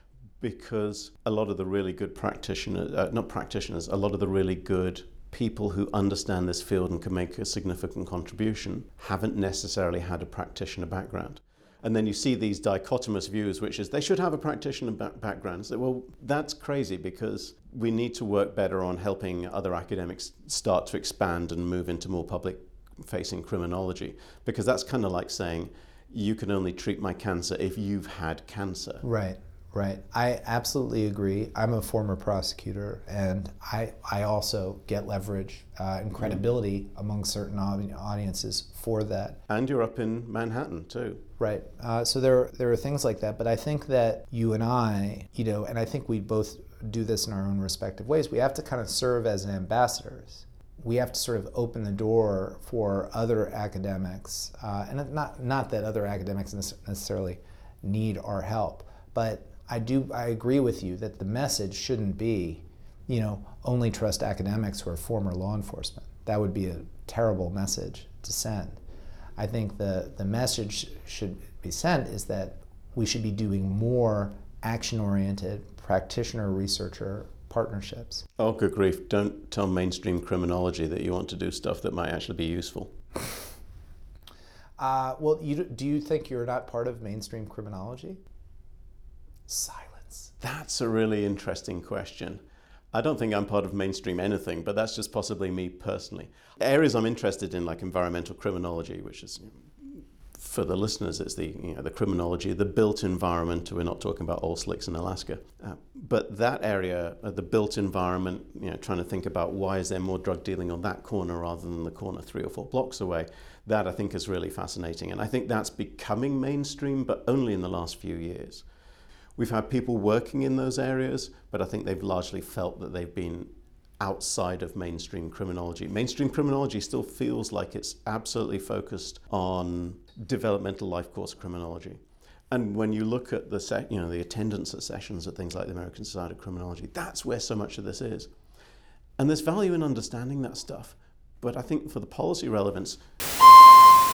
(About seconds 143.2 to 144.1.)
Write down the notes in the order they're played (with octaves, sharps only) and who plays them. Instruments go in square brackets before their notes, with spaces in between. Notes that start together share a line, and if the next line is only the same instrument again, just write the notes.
[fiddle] C6